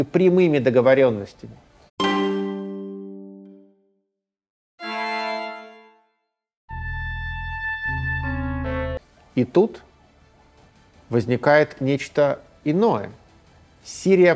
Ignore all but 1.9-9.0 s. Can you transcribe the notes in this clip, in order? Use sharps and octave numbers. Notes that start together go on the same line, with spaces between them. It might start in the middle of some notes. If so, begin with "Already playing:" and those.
G3 D4 G4 C6
A3 E4 F5
E1 A5
D#1 C3
C4 C#4
A3 C5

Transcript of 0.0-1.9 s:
прямыми договоренностями.